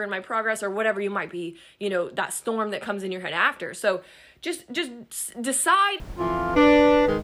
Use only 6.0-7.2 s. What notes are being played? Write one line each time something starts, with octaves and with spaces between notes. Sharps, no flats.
F2 E3 F4
D4 B4
D#3 G#3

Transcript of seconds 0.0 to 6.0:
ruined my progress or whatever you might be you know that storm that comes in your head after. So just just decide